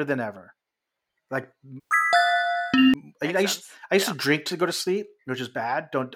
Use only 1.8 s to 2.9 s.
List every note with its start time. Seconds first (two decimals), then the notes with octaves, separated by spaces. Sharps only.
1.91 D#6 E6 G#6 B6
2.13 F5 F#6 A6
2.74 C4 F7